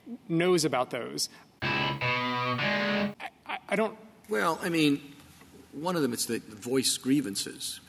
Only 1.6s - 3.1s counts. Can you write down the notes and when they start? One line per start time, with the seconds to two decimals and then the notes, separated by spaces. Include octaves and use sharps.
1.63 C#2 E4
2.02 B2
2.59 D3 G#3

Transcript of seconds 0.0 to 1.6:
knows about those.